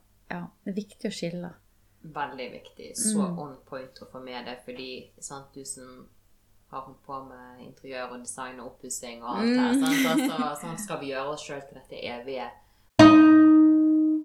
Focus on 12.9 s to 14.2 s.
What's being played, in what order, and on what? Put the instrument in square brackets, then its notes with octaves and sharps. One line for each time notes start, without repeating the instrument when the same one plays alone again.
[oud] D#4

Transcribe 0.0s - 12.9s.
ja, det er viktig å skille. Veldig viktig. Så on point å få med det, fordi sant, du som har holdt på med interiør og design og oppussing og alt her, sant? Altså, sånn skal vi gjøre oss sjøl til dette evige